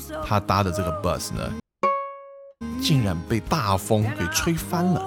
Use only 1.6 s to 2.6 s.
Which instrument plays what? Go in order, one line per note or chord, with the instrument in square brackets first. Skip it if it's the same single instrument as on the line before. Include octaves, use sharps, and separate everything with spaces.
[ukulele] C#5